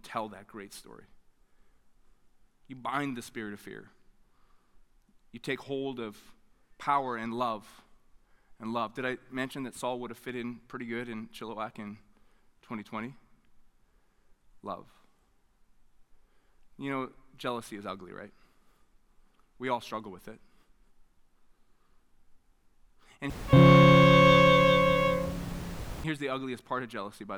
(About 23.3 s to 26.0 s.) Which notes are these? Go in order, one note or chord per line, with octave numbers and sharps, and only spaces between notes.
C#3 F3 C5 C#5